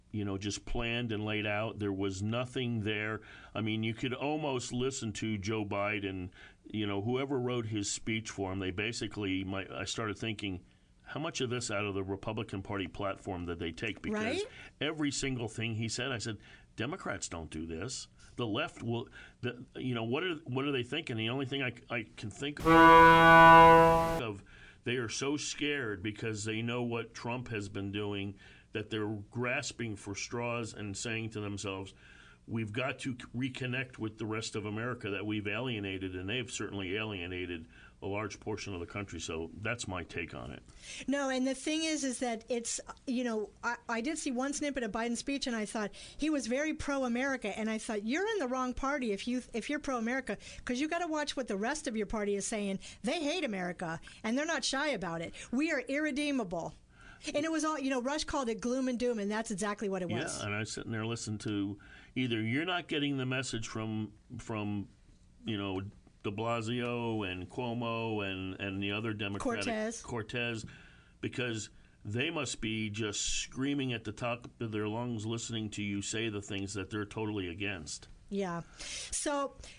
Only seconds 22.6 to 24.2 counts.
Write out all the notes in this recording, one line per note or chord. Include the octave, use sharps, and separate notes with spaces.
E3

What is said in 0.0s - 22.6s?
you know, just planned and laid out. There was nothing there. I mean, you could almost listen to Joe Biden. You know, whoever wrote his speech for him, they basically. My, I started thinking, how much of this out of the Republican Party platform did they take? Because Right? every single thing he said, I said, Democrats don't do this. The left will, the, you know, what are what are they thinking? The only thing I, I can think